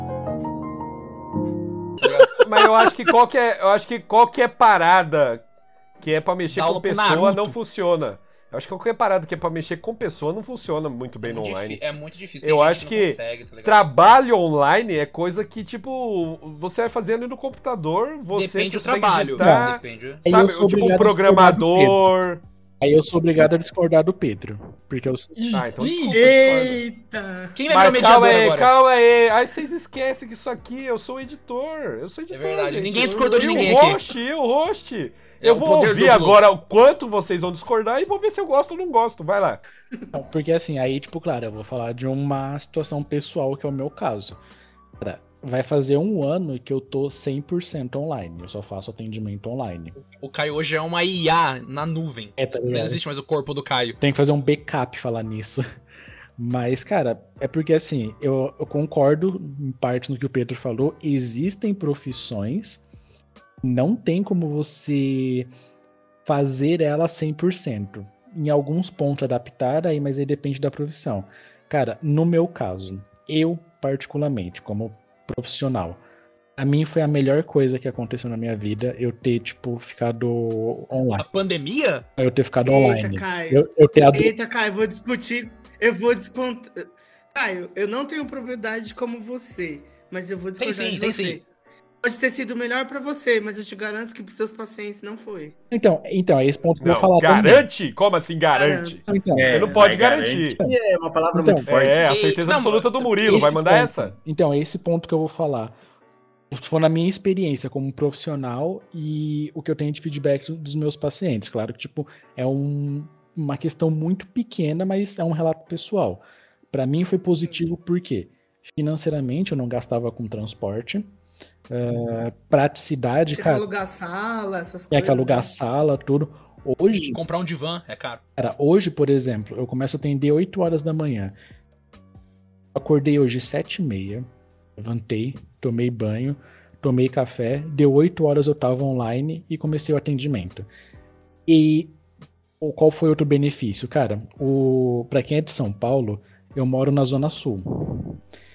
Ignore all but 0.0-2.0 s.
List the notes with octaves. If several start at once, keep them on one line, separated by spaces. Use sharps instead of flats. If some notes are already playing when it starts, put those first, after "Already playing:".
Already playing: F1 F2 F#5 G#5
C5
D#2 D#3 D#5
A#5
C6
A#5
G#1 G#2 F3 A#5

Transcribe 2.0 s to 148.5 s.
tá ligado? Mas eu acho que qualquer, eu acho que qualquer parada que é pra mexer Dá com pessoa não funciona. Eu acho que qualquer parada que é pra mexer com pessoa não funciona muito bem é, no muito online. difí- é muito difícil. Eu Tem acho gente que não consegue, tá? Trabalho online é coisa que, tipo, você vai fazendo no computador, você Depende do trabalho. editar, Depende. Aí eu sabe, sou tipo um programador. Aí eu sou obrigado a discordar do Pedro. Porque eu. Ah, então desculpa, discordo. Eita! Quem vai Mas calma mediador aí, agora? calma aí. Aí vocês esquecem que isso aqui, eu sou editor. Eu sou editor. verdade, gente. ninguém discordou de ninguém o aqui. host, e o host. É eu vou ouvir duplo. agora o quanto vocês vão discordar e vou ver se eu gosto ou não gosto. Vai lá. Porque assim, aí, tipo, claro, eu vou falar de uma situação pessoal que é o meu caso. Cara, vai fazer um ano que eu tô 100% online. Eu só faço atendimento online. O Caio hoje é uma IA na nuvem. É, tá Não existe mais o corpo do Caio. Tem que fazer um backup falar nisso. Mas, cara, é porque assim, eu, eu concordo em parte no que o Pedro falou. Existem profissões, não tem como você fazer ela 100%. Em alguns pontos adaptar, aí, mas aí depende da profissão. Cara, no meu caso, eu particularmente, como profissional, a mim foi a melhor coisa que aconteceu na minha vida eu ter, tipo, ficado A online. pandemia? Eu ter ficado Eita, online. Caio. Eu, eu ter adu- Eita, Caio, eu vou discutir. Eu vou descontar. Caio, eu não tenho propriedade como você, mas eu vou discordar sim, de tem você. sim. Pode ter sido melhor pra você, mas eu te garanto que pros seus pacientes não foi. Então, então, é esse ponto que eu Não, vou falar também. garante? Como assim garante? Então, É, Você não pode vai, garantir. garante. É uma palavra Então, muito forte. É, a certeza não, absoluta do Murilo. Vai mandar ponto- essa? Então, é esse ponto que eu vou falar. Se for na minha experiência como profissional e o que eu tenho de feedback dos meus pacientes. Claro que, tipo, é um- uma questão muito pequena, mas é um relato pessoal. Pra mim foi positivo porque financeiramente eu não gastava com transporte. Eh, praticidade, Você quer cara, alugar sala, essas é coisas. que alugar né? sala, tudo. Hoje, Comprar um divã é caro. Cara, hoje, por exemplo, eu começo a atender 8 horas da manhã. Acordei hoje 7 e meia, levantei, tomei banho, tomei café, deu 8 horas eu tava online e comecei o atendimento. E o- qual foi outro benefício? Cara, o para quem é de São Paulo, eu moro na Zona Sul.